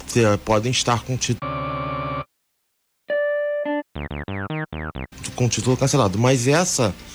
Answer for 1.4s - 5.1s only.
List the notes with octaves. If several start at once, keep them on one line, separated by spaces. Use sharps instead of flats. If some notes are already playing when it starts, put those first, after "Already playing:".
D2 C3 C#4 D5 D6
D5
D4
D2
D2
G2
D#3
D#2
C2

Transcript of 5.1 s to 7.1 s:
com título cancelado. Mas essa,